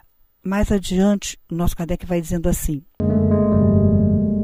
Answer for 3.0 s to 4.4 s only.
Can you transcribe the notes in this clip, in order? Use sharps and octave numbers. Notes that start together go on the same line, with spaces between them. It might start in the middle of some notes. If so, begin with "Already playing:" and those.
Already playing: F#1 F#2 D3 G#3 A#3
A3
G#3
G1 F2 C3 G3